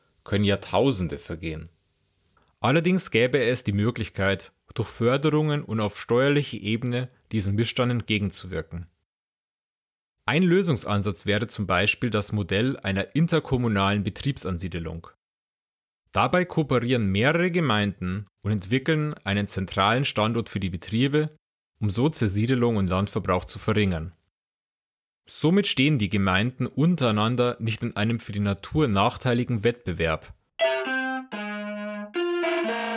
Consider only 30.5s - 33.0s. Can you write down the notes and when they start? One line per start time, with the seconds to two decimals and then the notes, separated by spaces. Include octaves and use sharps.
30.61 G4 E5
30.86 C4
31.33 G#3
32.16 F4
32.43 E4 F4
32.64 A3 A#4